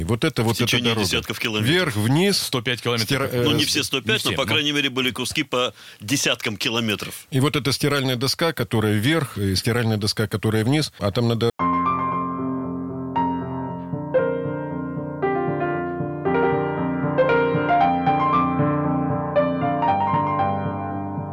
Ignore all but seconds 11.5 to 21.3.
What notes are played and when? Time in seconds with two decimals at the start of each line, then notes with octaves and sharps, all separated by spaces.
11.59 F2 C6
11.73 C6
11.86 C3 D6
11.99 C6
12.11 F2 C6
12.38 C3
12.64 F2
12.89 C3
13.15 F2 A#5
13.41 C3
13.67 F2
13.93 D3
14.14 C5
14.18 F2 A#4
14.45 D3
14.71 F2
14.96 D3
15.22 F2 G4
15.35 F4
15.47 D3
15.60 F4
15.73 F2
16.00 D3
16.25 F2 G4
16.34 A#4
16.43 G4
16.52 D3
16.77 F2
17.03 D3
17.18 C5
17.29 F2 A#4
17.54 D3
17.69 F5
17.81 F2 G5
18.06 D3 G5
18.20 C6
18.33 F2 D6
18.59 D3
18.84 F2
19.10 D3
19.36 F2 D5
19.61 D3 F5
19.82 A#5
19.87 G2 G5
20.00 A#5
20.07 C6
20.13 D3 A#5
20.27 C6
20.39 G2 G5
20.65 D3
20.91 G2
21.17 D3